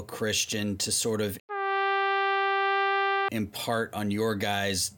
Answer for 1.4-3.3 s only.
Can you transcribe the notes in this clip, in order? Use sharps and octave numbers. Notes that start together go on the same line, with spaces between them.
G4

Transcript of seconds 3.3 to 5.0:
impart on your guys